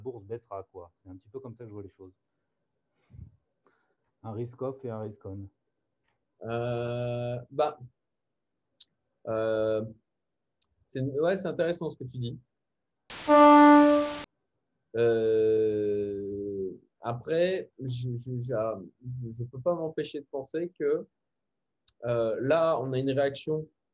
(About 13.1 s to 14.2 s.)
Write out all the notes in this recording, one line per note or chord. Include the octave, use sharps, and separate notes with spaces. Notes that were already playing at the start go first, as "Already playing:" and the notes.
D4